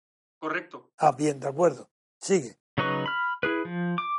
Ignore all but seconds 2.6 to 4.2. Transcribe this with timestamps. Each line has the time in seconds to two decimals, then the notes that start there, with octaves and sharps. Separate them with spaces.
2.78 C#3 F#3 D#4 B4 C#6
3.06 B5 F6
3.43 E4 G#4 B4
3.65 F3
3.98 D6